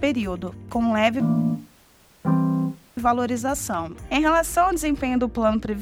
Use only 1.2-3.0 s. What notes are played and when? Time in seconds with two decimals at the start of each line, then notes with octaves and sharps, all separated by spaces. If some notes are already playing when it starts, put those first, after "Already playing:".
Already playing: A2 E3 A#3 D4
2.25 E3 G3 C4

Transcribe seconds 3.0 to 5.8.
valorização. Em relação ao desempenho do Plano Previ